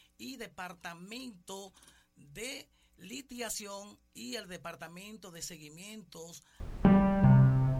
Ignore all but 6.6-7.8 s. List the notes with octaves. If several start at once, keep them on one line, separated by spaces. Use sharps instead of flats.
G3
C3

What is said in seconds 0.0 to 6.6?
y Departamento de Litigación y el Departamento de Seguimientos